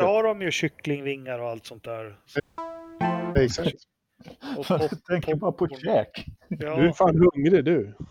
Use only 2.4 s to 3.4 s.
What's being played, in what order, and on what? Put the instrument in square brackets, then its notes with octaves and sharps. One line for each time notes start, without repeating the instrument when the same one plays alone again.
[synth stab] E4
[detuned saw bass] F3 [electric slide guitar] A3 E4 [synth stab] G5 A5 C6